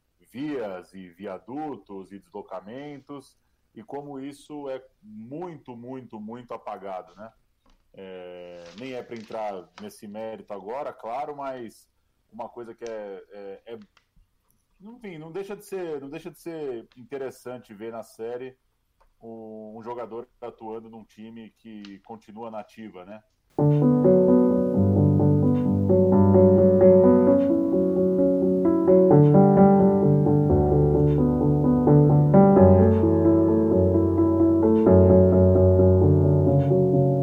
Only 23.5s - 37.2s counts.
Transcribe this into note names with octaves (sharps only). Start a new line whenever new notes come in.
D3
B3
F#3
B3
F#3
G2
D3
D3
B3
G2
F#3
G2
F#3
F#3
F#3
B3
C#4
E4
F#3
F#3
C#4
F#3
E4
F#3
D3
G3
G3
G3
D3
D3
D2
D3
D3
B3
D3
B3
D3
D3
G3
F#2
A3
E3
E4
A3
F#2
E4
E4
E4
A3
F#2
F#2
F#2
F#2
F#2
D3
D3
C#3
F#3
C#3